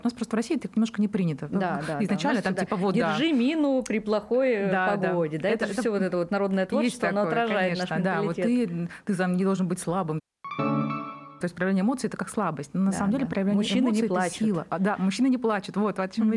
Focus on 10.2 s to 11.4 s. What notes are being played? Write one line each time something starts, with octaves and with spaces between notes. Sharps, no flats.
C#6
D6
D3 A3 C#4 C#6 E6
D6
C#6 E6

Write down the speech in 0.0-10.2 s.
У нас просто в России это немножко не принято. Да, да. Изначально да, там типа вот, Держи да. мину при плохой э, да, погоде. Да, да. Это, это, это все вот это вот народное творчество, оно отражает конечно, наш Да, вот ты, ты там не должен быть слабым.